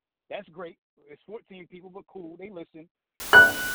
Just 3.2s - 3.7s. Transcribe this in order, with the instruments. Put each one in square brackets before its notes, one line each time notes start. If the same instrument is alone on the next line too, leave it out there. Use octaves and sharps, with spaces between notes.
[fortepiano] F#6